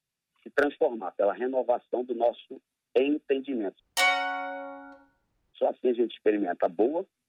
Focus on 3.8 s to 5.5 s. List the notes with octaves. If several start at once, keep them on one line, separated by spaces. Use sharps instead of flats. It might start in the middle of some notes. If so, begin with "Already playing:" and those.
C#4 F#5 A#5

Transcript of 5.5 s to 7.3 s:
Só assim a gente experimenta a boa,